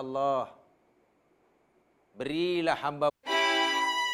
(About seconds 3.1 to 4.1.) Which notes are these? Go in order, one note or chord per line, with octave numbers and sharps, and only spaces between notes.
C#4 E4 G4 B5